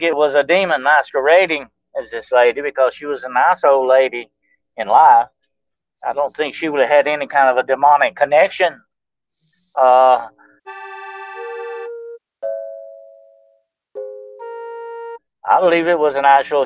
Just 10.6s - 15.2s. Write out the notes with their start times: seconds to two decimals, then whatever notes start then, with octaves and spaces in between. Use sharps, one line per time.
10.67 G4 A5
11.36 A#4
12.43 C#5 E5
13.95 G#4 C5
14.40 A#4